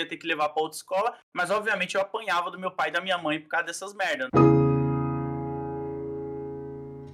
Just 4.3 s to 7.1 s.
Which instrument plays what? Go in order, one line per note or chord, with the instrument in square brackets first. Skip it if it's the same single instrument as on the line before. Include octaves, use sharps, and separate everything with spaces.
[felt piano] E2 C#3 G#4 D#6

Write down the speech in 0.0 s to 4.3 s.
ia ter que levar pra outra escola, mas obviamente eu apanhava do meu pai e da minha mãe por causa dessas merdas.